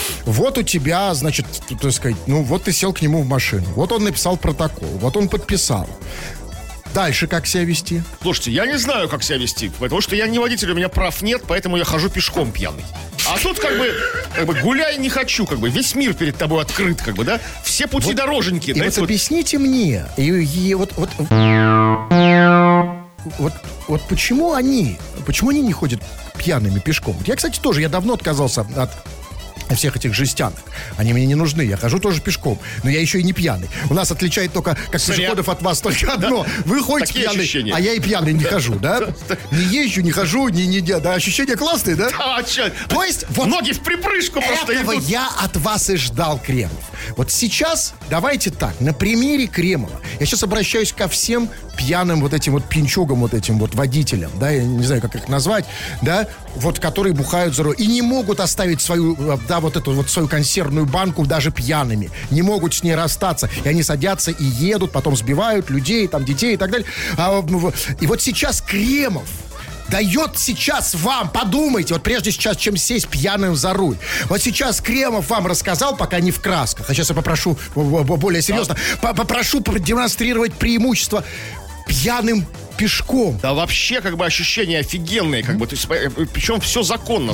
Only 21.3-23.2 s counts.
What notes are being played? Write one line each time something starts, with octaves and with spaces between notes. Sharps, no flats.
A2
F3